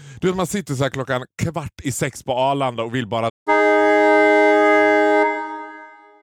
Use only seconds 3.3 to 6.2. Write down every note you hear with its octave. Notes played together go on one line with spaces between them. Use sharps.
D#4 G#4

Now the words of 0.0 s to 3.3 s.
du vet man sitter så här klockan kvart i sex på Arlanda och vill bara